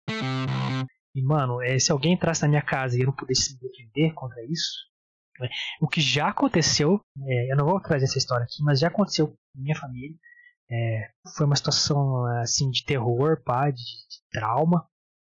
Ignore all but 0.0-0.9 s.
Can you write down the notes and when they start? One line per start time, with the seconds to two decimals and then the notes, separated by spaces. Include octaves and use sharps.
0.09 A3
0.22 C3
0.47 C2
0.69 C3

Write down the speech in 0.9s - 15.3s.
E, mano, é, se alguém entrasse na minha casa e eu não pudesse me defender contra isso, né, o que já aconteceu, é, eu não vou trazer essa história aqui, mas já aconteceu com minha família. É, foi uma situação assim de terror, pá, de, de trauma.